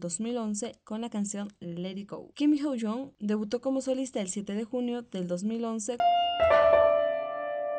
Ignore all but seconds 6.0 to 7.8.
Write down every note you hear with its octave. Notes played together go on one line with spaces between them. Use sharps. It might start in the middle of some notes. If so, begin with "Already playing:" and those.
Already playing: F5
E5
D5
E5
D5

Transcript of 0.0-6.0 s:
2011 con la canción Let It Go. Kim Hyo-jung debutó como solista el 7 de junio del 2011